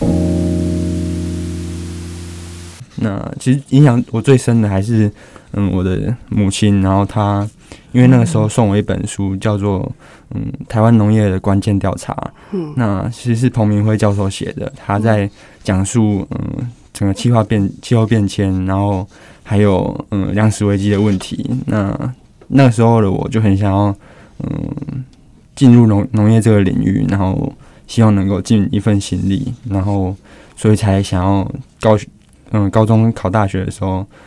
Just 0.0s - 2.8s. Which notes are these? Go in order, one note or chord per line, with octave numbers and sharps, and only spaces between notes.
F2 A#2 D#3 C#4